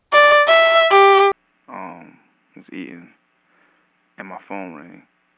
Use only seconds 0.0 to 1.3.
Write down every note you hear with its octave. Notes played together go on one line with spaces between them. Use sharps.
D5
E5
G4